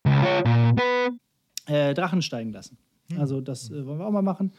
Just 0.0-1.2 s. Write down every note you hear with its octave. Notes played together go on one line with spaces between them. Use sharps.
C#2
F4 C#5
A#2
B3 B4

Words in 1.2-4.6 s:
äh, Drachen steigen lassen. Hm. Also das äh, wollen wir auch mal machen.